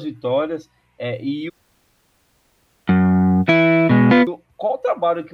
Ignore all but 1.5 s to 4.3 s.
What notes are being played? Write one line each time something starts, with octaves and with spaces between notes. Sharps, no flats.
F#2
E3 E4
B2 G#3
B3 F4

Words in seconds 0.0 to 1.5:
vitórias. É, e